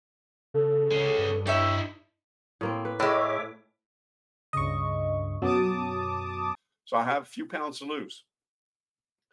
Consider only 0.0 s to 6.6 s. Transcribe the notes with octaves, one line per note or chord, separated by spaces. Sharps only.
C#3 A4
C#3 G#3 C#4
G2
D#4 E4 G4 C#5 E5
A2 A#3 C4
B4
A2 G#3 C#5 E5 D6
C#2 G2 C#3 D#5 C#6
F#2 B2 F#3 A5 D6 D#6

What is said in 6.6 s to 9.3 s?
So I have a few pounds to lose.